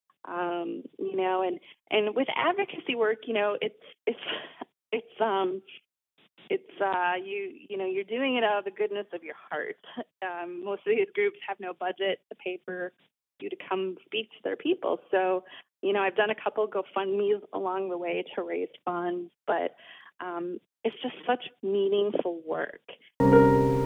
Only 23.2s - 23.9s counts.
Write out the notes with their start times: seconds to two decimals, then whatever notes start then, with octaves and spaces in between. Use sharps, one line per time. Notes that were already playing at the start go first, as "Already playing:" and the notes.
Already playing: C3 G3 C#4 A#4 A#5
23.32 A#4 A#5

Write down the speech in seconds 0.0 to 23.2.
Um, you know, and and with advocacy work, you know, it's it's it's um it's uh, you you know you're doing it out of the goodness of your heart. Um, most of these groups have no budget to pay for you to come speak to their people. So you know I've done a couple GoFundmes along the way to raise funds, but um, it's just such meaningful work,